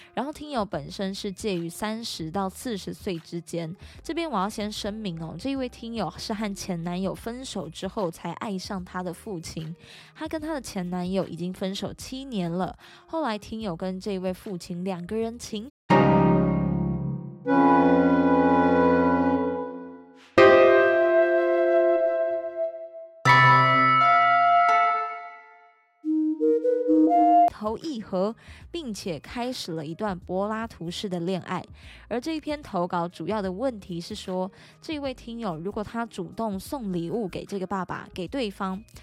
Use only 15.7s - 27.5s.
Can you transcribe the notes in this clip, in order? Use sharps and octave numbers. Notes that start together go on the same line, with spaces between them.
C#2 F3 G3 C#4 D#4 A#5
F2 C#4 B4
F4 G4 C5 D#5 E5
C3 D5 B5 C#6 E6 B6 C#7
F5
A4
D#4
A#4
B4
D#4
F5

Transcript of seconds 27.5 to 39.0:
投一合，并且开始了一段柏拉图式的恋爱。而这一篇投稿主要的问题是说，这位听友如果他主动送礼物给这个爸爸，给对方，